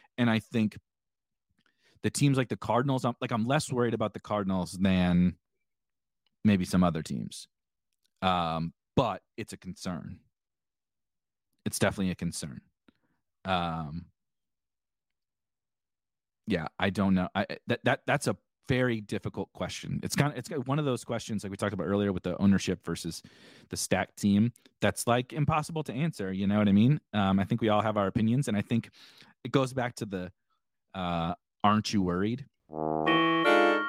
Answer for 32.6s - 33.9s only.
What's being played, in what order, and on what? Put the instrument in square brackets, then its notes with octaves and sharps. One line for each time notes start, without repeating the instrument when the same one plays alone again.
[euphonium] D#2
[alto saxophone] E3 [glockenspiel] C#6 A#6 G7
[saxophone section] G#3 D4 D#4 [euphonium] F4 [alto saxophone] A4 [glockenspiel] F6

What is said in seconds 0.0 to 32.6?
and I think the teams like the Cardinals, I'm like I'm less worried about the Cardinals than maybe some other teams. Um, but it's a concern. It's definitely a concern. Um, yeah, I don't know. I that that that's a very difficult question. It's kind of it's one of those questions like we talked about earlier with the ownership versus the stack team. That's like impossible to answer. You know what I mean? Um, I think we all have our opinions, and I think it goes back to the uh, aren't you worried?